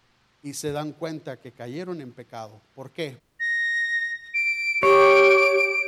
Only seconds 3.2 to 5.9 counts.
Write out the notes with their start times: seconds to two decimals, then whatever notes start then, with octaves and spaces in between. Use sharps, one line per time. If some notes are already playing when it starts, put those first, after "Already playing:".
3.40 A#6
4.34 D7
4.83 G4 C#5 D7